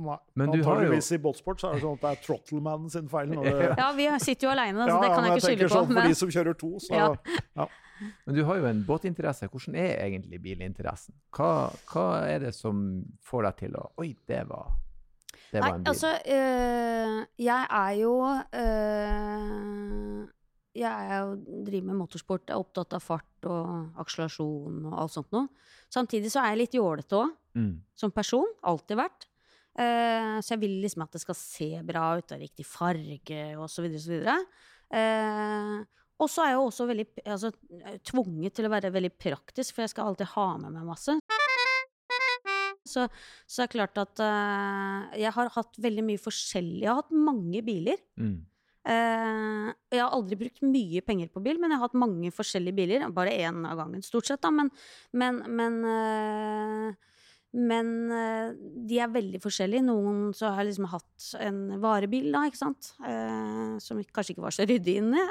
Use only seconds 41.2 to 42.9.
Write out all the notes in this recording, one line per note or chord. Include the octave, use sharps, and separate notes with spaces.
A4
D5
C5
B4
C5
B4
C5
B4
G4